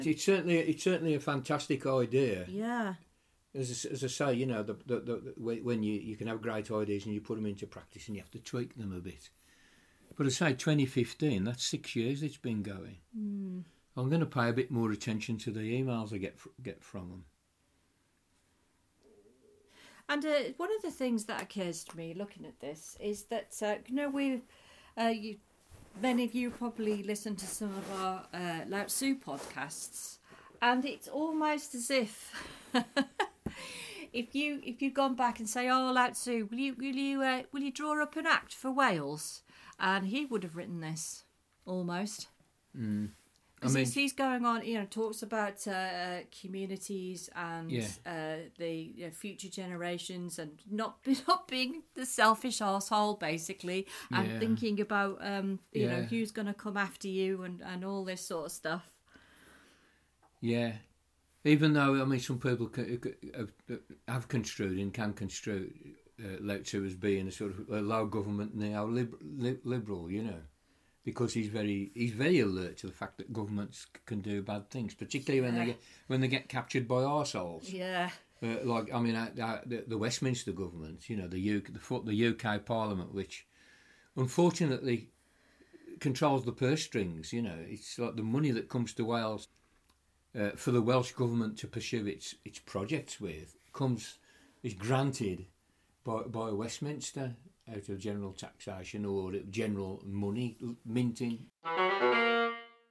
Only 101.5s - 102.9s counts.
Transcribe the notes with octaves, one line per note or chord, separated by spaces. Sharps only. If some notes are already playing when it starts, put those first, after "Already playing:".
E3
F#3
G3
B2
A#3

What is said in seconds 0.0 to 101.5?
It, it's certainly it's certainly a fantastic idea. yeah, As I, as I say, you know, the, the, the, when you you can have great ideas and you put them into practice and you have to tweak them a bit. But I say 2015, that's six years it's been going. mm. I'm going to pay a bit more attention to the emails I get get from them. And uh, one of the things that occurs to me looking at this is that uh, you know we, uh, you, many of you probably listen to some of our uh, Lao Tzu podcasts, and it's almost as if if you if you'd gone back and say, "Oh, Lao Tzu, will you will you uh, will you draw up an act for Wales?" and he would have written this almost. Mm. I mean, he's, going on, you know, talks about uh, uh, communities and Yeah. uh, the you know, future generations and not not being the selfish asshole basically, and Yeah. thinking about um, you know who's going to come after you and, and all this sort of stuff. yeah. Even though I mean, some people have, construed and can construe uh, Tzu as being a sort of a low government neo-liberal, you know, because he's very he's very alert to the fact that governments c- can do bad things, particularly when they get when they get captured by arseholes. Yeah, Uh, like I mean, uh, uh, the, the Westminster government, you know, the UK, the, the UK Parliament, which unfortunately controls the purse strings. You know, it's like the money that comes to Wales uh, for the Welsh government to pursue its its projects with comes is granted by by Westminster out of general taxation or general money minting.